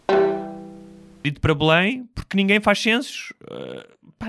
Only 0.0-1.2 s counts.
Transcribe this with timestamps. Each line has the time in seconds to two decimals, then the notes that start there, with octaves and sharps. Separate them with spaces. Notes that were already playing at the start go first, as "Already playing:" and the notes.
0.09 E3 G3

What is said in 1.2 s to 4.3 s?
ido para Belém porque ninguém faz censos eh, pá,